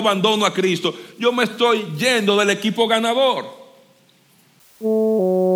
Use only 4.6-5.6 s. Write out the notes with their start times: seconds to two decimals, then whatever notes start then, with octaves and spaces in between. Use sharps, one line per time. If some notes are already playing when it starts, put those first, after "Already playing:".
4.83 A3
5.19 F#3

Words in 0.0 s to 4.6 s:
abandono a Cristo, yo me estoy yendo del equipo ganador.